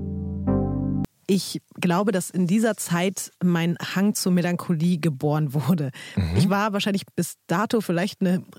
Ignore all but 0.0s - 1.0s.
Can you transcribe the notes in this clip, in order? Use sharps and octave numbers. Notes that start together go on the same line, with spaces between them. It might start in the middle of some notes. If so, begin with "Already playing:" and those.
Already playing: F2 D3 G3
G1 G2 D3 G3 C4